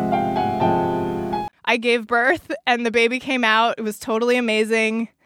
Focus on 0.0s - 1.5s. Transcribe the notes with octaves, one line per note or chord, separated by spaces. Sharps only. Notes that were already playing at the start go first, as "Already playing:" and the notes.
Already playing: C3 F3 G#3 E5 F#5
F5 G5
F#5 G#5
C3 F3 G#3 G5 A5
G#5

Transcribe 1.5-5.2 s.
I gave birth, and the baby came out. It was totally amazing.